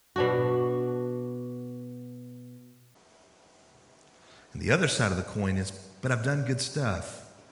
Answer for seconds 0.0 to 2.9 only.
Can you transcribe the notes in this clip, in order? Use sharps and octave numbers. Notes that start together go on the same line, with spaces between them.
B2 D4 F#4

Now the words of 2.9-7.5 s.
And the other side of the coin is, but I've done good stuff.